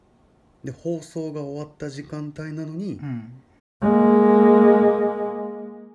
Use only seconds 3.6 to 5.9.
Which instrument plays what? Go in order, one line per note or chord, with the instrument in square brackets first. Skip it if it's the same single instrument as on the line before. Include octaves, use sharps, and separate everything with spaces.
[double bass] G#3 A#3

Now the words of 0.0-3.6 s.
で放送が終わった時間帯なのに、ううん。